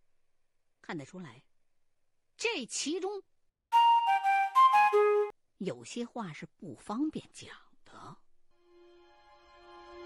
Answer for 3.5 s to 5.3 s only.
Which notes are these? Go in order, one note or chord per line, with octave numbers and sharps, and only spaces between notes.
A#5
G5
G5
C6
G#5
G#4